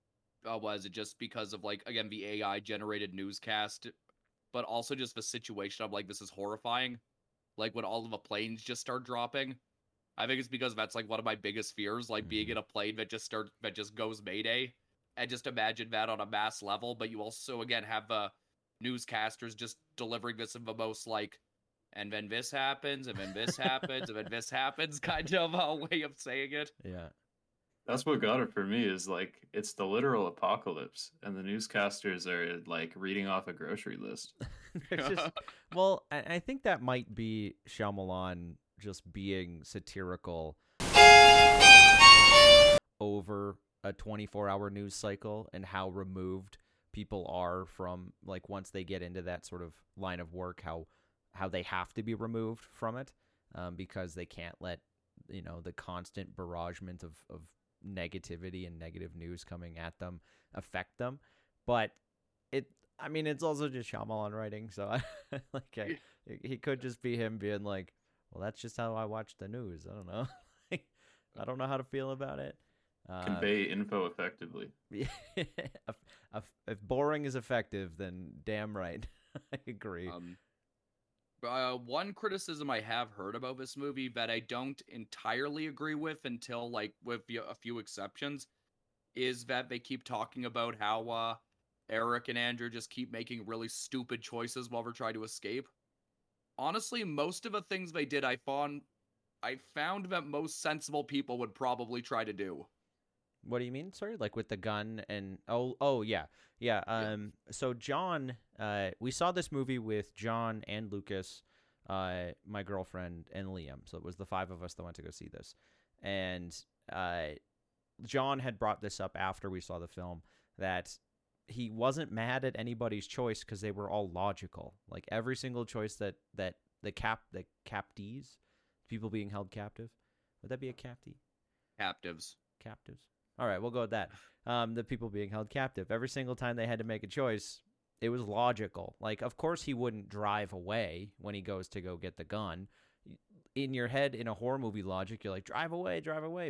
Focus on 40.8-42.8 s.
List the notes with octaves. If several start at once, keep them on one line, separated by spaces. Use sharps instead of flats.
G#4 F5
G5 D#6
A#5 C#6
D5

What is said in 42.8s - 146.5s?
over a 24 hour news cycle and how removed people are from like once they get into that sort of line of work how how they have to be removed from it um, because they can't let you know the constant barragement of of negativity and negative news coming at them affect them. But it I mean it's also just Shyamalan writing so I like I, he could just be him being like well that's just how I watch the news. I don't know. I don't know how to feel about it. Uh, Convey info effectively. if, if, if boring is effective then damn right. I agree. Um, uh, one criticism I have heard about this movie that I don't entirely agree with until like with a few exceptions is that they keep talking about how uh, Eric and Andrew just keep making really stupid choices while they're trying to escape. Honestly, most of the things they did, I found, I found that most sensible people would probably try to do. What do you mean? Sorry, like with the gun and oh oh yeah yeah. Um, so John, uh, we saw this movie with John and Lucas, uh, my girlfriend and Liam. So it was the five of us that went to go see this, and uh, John had brought this up after we saw the film that he wasn't mad at anybody's choice because they were all logical. Like every single choice that that the cap the captees, people being held captive, would that be a captee? Captives. captives. All right, we'll go with that. Um, the people being held captive. Every single time they had to make a choice, it was logical. Like, of course, he wouldn't drive away when he goes to go get the gun. In your head, in a horror movie logic, you're like, drive away, drive away.